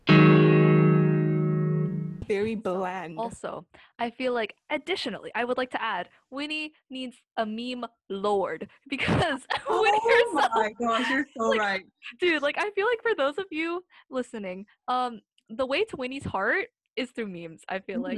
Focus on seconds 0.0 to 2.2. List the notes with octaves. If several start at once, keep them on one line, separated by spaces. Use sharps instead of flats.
D#3 F#3 G#3